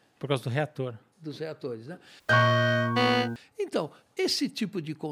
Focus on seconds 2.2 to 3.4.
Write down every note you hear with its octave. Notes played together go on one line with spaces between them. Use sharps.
A#2 D#5 C#6 F#6 G6
B3